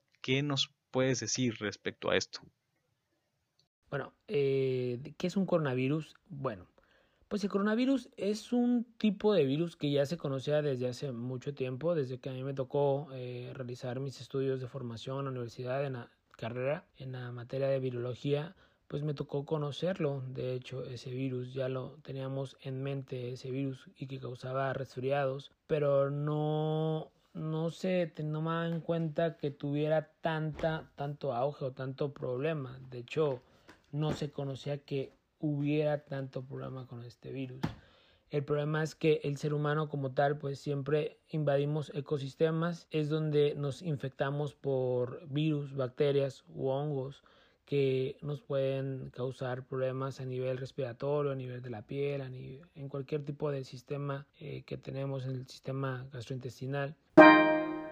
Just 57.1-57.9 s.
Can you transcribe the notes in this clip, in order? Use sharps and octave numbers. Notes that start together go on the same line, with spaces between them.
D#4 F4 D#5 G5